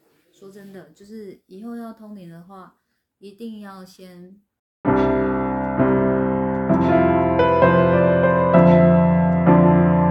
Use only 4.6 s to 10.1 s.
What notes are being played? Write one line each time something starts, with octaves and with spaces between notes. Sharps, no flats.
C2 C3 G3 D4
C2 C3 G3
F2 C3 F3 E4
F4
E4
B4
F2 C3 F3 C5
D5
C5
F2 D3 F3 E5
F2 D3 F3 D5